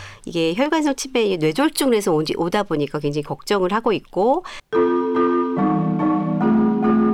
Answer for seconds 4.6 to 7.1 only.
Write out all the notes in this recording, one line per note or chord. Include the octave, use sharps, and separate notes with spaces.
C4 F4 A4
C4 F4 A4
E3 G3 B3 D#4
E3 G3 B3 D#4
A3 C4 F4 G#4
A3 C4 F4 G#4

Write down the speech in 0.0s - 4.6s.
이게 혈관성 치매 뇌졸중을 해서 오지- 오다 보니까 굉장히 걱정을 하고 있고